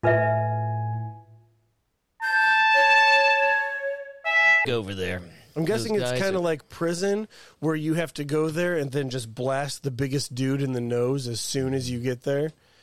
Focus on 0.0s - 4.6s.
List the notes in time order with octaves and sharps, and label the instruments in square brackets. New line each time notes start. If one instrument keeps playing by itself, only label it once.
[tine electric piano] A2 G#5 [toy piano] F4 B4 E5
[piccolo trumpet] A5 [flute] G6
[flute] C#5
[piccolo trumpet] E5 [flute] G#5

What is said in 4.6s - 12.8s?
big over there. I'm guessing Those it's guys kind of are- like prison where you have to go there and then just blast the biggest dude in the nose as soon as you get there.